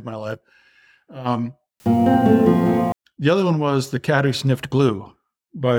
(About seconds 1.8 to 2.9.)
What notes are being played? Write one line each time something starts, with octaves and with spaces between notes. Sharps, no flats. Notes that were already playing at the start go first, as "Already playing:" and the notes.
A#2
C4
A3
F3
A#2